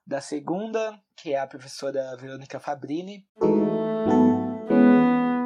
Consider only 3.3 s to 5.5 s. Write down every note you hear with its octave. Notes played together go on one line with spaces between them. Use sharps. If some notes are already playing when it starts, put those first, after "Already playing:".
E3 G#3 A3 D#4 F#4 A4
G#2 F#3 B3 F#4 A4
E3 G#3 B3 C#4